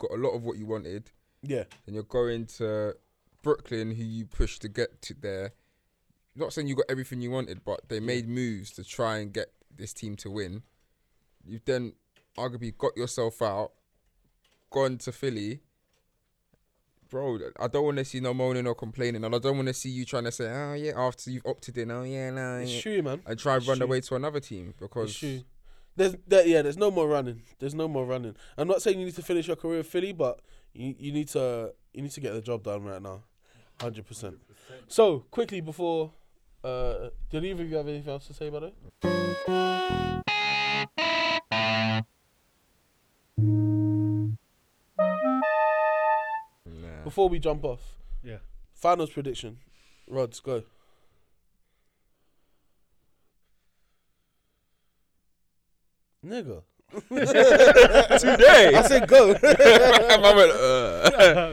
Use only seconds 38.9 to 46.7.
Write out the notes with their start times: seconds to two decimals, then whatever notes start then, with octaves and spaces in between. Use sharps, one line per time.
39.04 G2 F3 C#5
39.48 F#3 F#4
39.90 E1
40.28 C#2 G#4
40.98 D#4 E4
41.52 A2
43.38 A2 D#4
44.99 F#3 D#5
45.24 C4
45.42 D#5 A5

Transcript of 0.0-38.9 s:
got a lot of what you wanted, yeah, and you're going to Brooklyn, who you pushed to get to there. Not saying you got everything you wanted, but they made moves to try and get this team to win. You've then arguably got yourself out, gone to Philly. Bro, I don't want to see no moaning or complaining, and I don't want to see you trying to say, "Oh yeah," after you've opted in. Oh yeah, nah, it's yeah," true, man. and try and run true. away to another team because. There's there, yeah, there's no more running. There's no more running. I'm not saying you need to finish your career with Philly, but you you need to you need to get the job done right now. Hundred percent. So quickly before uh did either of you have anything else to say about it?